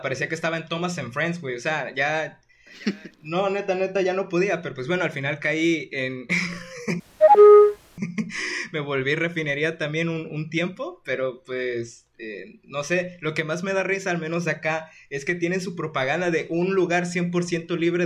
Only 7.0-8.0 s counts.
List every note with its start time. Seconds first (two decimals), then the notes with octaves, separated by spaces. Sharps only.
7.21 D#5
7.29 G#5
7.37 G#4